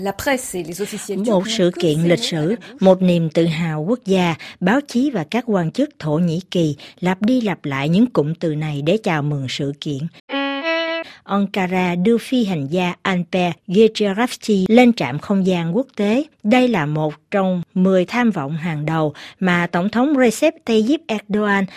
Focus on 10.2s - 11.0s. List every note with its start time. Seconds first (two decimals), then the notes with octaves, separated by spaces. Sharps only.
10.30 C#4
10.64 E4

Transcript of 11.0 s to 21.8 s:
Ankara đưa phi hành gia Alper Gecerafti lên trạm không gian quốc tế. Đây là một trong 10 tham vọng hàng đầu mà Tổng thống Recep Tayyip Erdogan